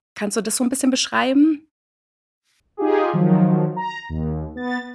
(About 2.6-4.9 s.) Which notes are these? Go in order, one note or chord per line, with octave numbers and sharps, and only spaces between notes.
D#4 F4 G4 G#4
D#3 F3 F#3
A#5
D#2
B3 A6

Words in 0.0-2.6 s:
Kannst du das so ein bisschen beschreiben?